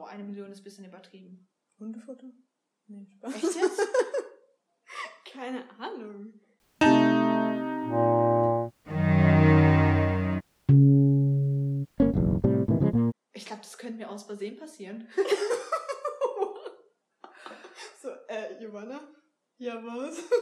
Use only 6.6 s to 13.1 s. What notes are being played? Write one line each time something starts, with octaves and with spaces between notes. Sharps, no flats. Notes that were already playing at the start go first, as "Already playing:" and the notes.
C3 A3 D#4 A5 E7
A#2
F#2 D#3
C#3
G1 A#3 C#4
F#1 B1 E2
A2 C3 G3
A2 C3 D#3 E3
C#3 F3 G3 G#3
A#2 A#3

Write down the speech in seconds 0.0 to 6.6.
Eine Million ist ein bisschen übertrieben. Hundefutter? Nee, Spaß. Echt jetzt? Keine Ahnung.